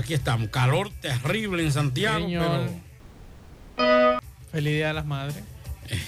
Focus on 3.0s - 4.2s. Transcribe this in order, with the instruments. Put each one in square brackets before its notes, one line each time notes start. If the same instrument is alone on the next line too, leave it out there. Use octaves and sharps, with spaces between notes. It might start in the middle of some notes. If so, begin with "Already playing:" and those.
[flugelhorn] B3 [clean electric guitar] D#5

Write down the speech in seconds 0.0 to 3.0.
Aquí estamos. Calor terrible en Santiago. Señor,